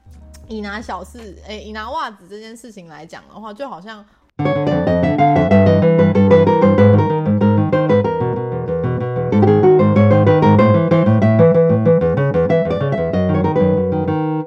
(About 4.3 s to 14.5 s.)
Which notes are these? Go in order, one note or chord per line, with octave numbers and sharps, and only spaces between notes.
D3
C#5
D3
F2 D5
F2 D#5
D3 E5
D3 F5
F2 E5
G2 E5
E3 D#5
E3
G2 B4
G2 A4
E3 B4
E3 A#4
G2 C5
G#2 B4
D#3
A#4
D#3
G#2
G#2 A#4
D#3
D#3 C5
G#2 B4
E2 A#4
B2
B2
E2
E2
B2
B2
E2
G#2 A4
G4
D#3 G#4
D#3 F#4
G#2 C5
G#2 C#5
D#3 C5
D#3 B4
G#2 A#4
A2 C5
E3
E3 C5
A2
A2 E5
E3
E3
A2
E3
E2
C#3
E2
E3 E5
E2
D5
C#3
E5
E2
F#2 D#5
D#3
C#5
D#3 A#4
F#2 B4
F#2
D#3
D#3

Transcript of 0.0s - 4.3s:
以拿小事，哎，以拿袜子这件事情来讲的话，就好像